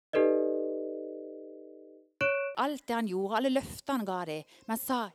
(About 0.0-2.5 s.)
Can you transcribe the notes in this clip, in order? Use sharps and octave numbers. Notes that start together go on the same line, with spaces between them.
D#4 G4 A4 B4 D5 D#5
C#5 C#6 F#6 D7 E7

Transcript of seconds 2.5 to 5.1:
alt det han gjorde, alle løftene han ga dem, men sa